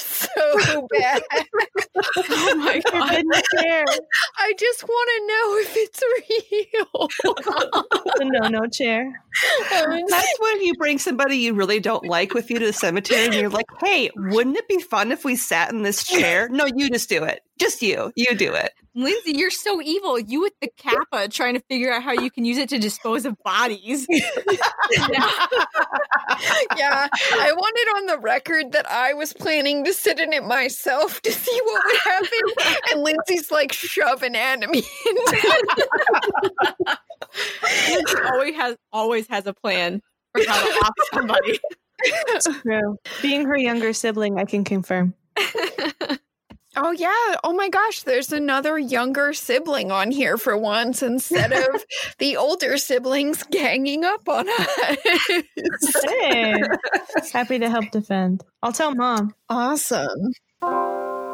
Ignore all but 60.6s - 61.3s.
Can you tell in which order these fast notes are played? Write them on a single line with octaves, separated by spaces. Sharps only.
F4 C4 G3